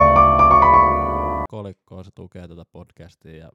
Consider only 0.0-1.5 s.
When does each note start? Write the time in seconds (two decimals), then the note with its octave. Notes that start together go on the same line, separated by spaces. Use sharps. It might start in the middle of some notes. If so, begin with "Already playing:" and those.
Already playing: D2 C#3 D5 C#6
0.16 D6
0.39 D6
0.51 C#6
0.62 B5
0.73 C#6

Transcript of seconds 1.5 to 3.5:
kolikkoa, se tukee tätä podcastia ja